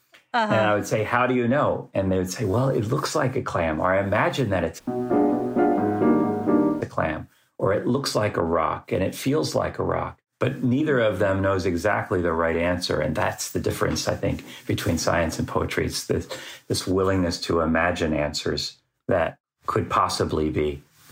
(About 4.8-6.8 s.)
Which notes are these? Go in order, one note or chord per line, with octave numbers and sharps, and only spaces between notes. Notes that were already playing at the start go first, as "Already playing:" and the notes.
B2
G#3 B3 D4 F4
B2
G#3 B3 D4 F4
G#2
D#3 G3 A#3 D4
G#2
D#3 G3 A#3 D4